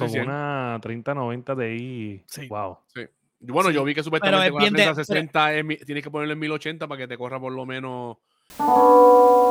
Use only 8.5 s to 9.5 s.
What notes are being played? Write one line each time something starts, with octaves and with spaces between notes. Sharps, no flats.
D4
B3
C#4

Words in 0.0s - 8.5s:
con 100. una 3090 Ti. Sí. Wow. Bueno, Sí, yo vi que supuestamente es con la bien de- 3060 es mi- tienes que ponerle en 1080 para que te corra por lo menos